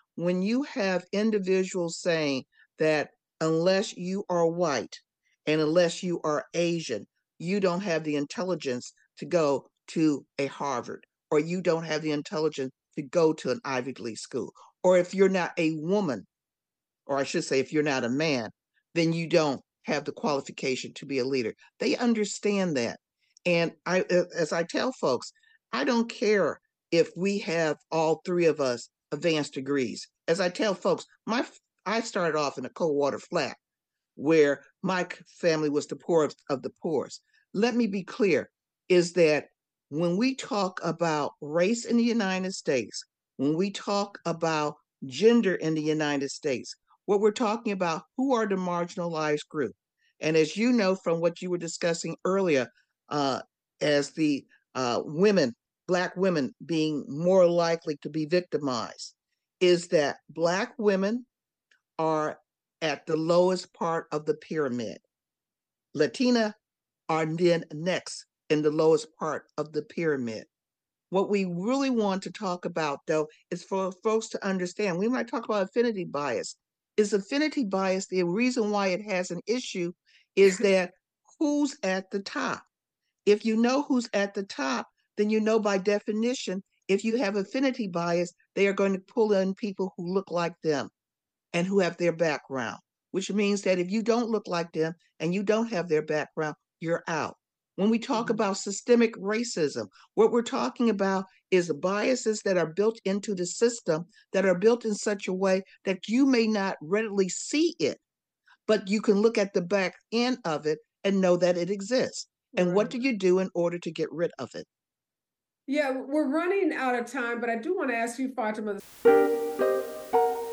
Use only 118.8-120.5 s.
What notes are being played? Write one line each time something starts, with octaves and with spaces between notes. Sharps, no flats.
D4 G4 A#4
G4 C5 D#5
A#4 F#5 A#5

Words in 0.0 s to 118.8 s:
When you have individuals saying that unless you are white and unless you are Asian, you don't have the intelligence to go to a Harvard, or you don't have the intelligence to go to an Ivy League school, or if you're not a woman, or I should say, if you're not a man, then you don't have the qualification to be a leader. They understand that. And I, as I tell folks, I don't care if we have all three of us advanced degrees. As I tell folks, my I started off in a cold water flat where my family was the poorest of the poorest. Let me be clear is that when we talk about race in the United States, when we talk about gender in the United States, what we're talking about, who are the marginalized group? And as you know from what you were discussing earlier, uh, as the uh, women, Black women being more likely to be victimized, is that Black women are at the lowest part of the pyramid. Latina are then next in the lowest part of the pyramid. What we really want to talk about, though, is for folks to understand. We might talk about affinity bias. Is affinity bias the reason why it has an issue? Is that who's at the top? If you know who's at the top, then you know by definition, if you have affinity bias, they are going to pull in people who look like them and who have their background, which means that if you don't look like them and you don't have their background, you're out. When we talk mm-hmm. about systemic racism, what we're talking about is biases that are built into the system that are built in such a way that you may not readily see it, but you can look at the back end of it and know that it exists. And right. what do you do in order to get rid of it? Yeah, we're running out of time, but I do want to ask you, Fatimah, the